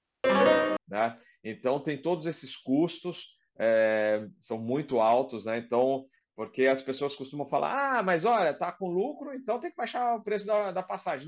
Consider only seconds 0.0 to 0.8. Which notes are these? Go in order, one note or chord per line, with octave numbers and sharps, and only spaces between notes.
C4
G3
C#4
B3
D#4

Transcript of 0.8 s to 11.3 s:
Né? Então, tem todos esses custos, é, são muito altos. Né? Então, porque as pessoas costumam falar: ah, mas olha, tá com lucro, então tem que baixar o preço da, da passagem.